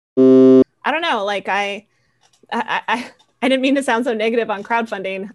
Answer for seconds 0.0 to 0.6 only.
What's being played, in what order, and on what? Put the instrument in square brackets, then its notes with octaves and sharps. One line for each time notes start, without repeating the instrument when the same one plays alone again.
[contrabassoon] C3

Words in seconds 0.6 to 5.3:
i don't know like i i i, I didn't mean to sound so negative on crowdfunding.